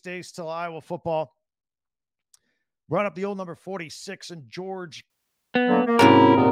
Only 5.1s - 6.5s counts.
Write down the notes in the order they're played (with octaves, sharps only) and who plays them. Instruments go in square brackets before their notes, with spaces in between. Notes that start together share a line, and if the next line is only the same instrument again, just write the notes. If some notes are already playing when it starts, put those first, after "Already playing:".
[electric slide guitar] B3
[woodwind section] D3 F#3 A#3
A#3
[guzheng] G#2 C3 A#3 [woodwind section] F#3 C#4 E4 [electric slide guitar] A#4
[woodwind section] D#2 A#2 B3